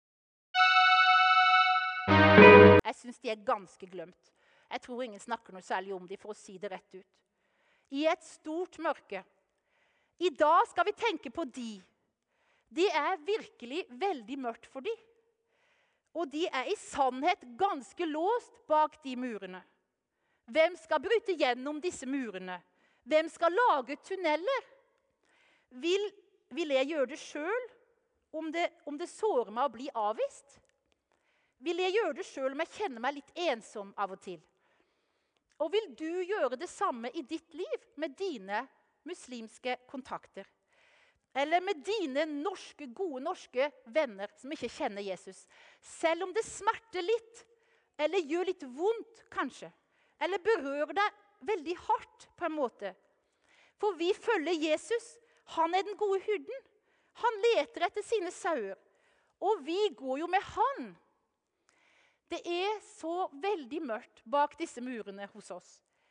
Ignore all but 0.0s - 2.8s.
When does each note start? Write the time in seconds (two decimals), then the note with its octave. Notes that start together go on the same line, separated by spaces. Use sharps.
0.54 F#5 E6
2.07 G2 D#4
2.38 G#3 B4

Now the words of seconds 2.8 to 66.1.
Jeg syns de er ganske glemt. Jeg tror ingen snakker noe særlig om dem, for å si det rett ut. I et stort mørke. I dag skal vi tenke på de. Det er virkelig veldig mørkt for de. Og de er i sannhet ganske låst bak de murene. Hvem skal bryte gjennom disse murene? Hvem skal lage tunneler? Vil vil jeg gjøre det sjøl om, om, det sårer meg å bli avvist? Vil jeg gjøre det sjøl om jeg kjenner meg litt ensom av og til? Og vil du gjøre det samme i ditt liv med dine muslimske kontakter? Eller med dine norske, gode norske venner som ikke kjenner Jesus? Selv om det smerter litt, eller gjør litt vondt, kanskje. Eller berører deg veldig hardt, på en måte. For vi følger Jesus. Han er den gode hyrden. Han leter etter sine sauer. Og vi går jo med han. Det er så veldig mørkt bak disse murene hos oss.